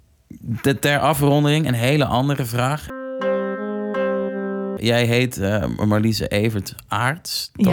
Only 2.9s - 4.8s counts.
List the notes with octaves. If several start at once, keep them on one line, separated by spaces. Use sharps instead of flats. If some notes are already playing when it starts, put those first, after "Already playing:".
Already playing: C4
G3 C4
G#3
G3 C4
G3